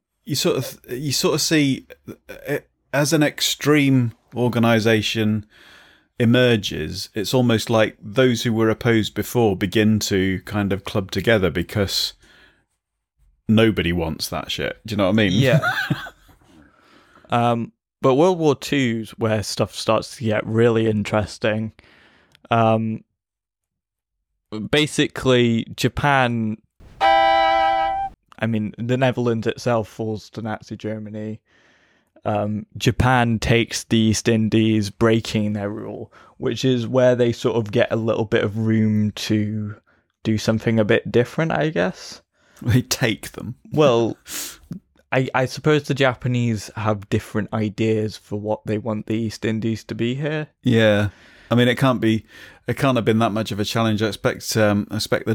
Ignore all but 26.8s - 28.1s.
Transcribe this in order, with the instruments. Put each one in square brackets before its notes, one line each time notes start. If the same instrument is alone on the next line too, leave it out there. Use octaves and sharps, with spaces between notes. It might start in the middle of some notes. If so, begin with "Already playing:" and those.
[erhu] E4 [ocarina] G5